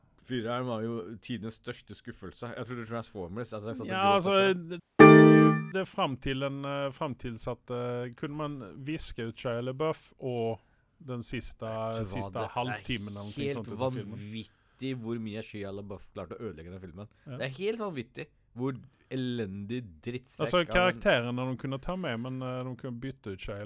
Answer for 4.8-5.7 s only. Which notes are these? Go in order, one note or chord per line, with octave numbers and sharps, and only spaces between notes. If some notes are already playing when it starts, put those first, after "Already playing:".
D#3 A3 G4 D6 A6 D7